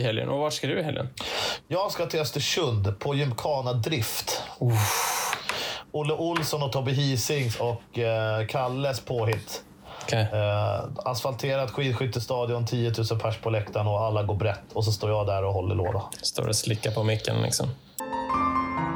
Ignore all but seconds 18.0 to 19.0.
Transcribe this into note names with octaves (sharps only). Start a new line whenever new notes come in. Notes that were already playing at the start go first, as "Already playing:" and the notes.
Already playing: A3 C4 A5
A#5
C6
F2 D6
C6
E3 A#5